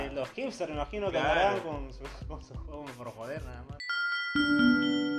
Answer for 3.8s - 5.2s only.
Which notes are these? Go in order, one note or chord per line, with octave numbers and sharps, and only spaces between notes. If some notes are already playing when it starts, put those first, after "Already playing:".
Already playing: B6
F6
F6
D4 F6
B3 F6
G7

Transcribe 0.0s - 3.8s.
Este, los hipsters, me imagino que claro. con su, con su juego por joder nada más.